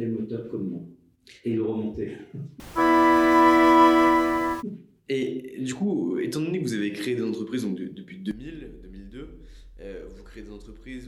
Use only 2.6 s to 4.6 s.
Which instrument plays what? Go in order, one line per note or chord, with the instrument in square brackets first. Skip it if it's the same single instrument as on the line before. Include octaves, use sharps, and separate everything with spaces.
[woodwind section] B3 E4 D5 E5 B5